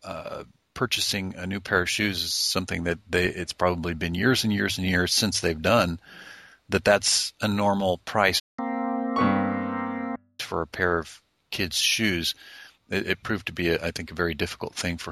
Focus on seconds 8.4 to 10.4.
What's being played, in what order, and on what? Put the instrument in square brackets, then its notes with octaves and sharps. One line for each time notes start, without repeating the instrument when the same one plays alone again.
[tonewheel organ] A#3 C4
[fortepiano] G2 B3 C#6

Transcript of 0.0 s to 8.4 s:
uh, purchasing a new pair of shoes is something that they it's probably been years and years and years since they've done that that's a normal price